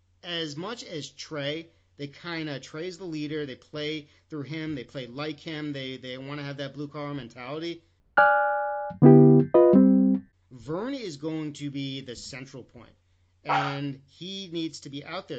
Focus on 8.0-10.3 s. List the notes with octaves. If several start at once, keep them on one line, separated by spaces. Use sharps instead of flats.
D5 G#5 F6 F#6
D3 B3 E4 G4
F4 B4 D#5
G3 C4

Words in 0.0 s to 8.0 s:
as much as Tre, they kind of Tre's the leader. They play through him. They play like him. They they want to have that blue collar mentality.